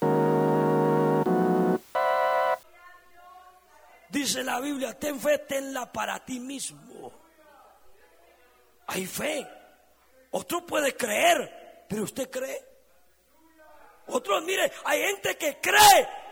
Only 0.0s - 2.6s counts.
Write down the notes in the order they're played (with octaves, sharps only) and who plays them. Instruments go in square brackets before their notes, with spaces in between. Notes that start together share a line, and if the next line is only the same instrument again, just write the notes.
[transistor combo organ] D#3 G#3 A#3 C#4 F#4 A#4
F3 F#3 A3 B3 D#4 F#4
C5 D5 E5 F#5 B5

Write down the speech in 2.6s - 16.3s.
Dice la Biblia, ten fe, tenla para ti mismo. Hay fe. Otro puede creer, pero usted cree. Otro, mire, hay gente que cree.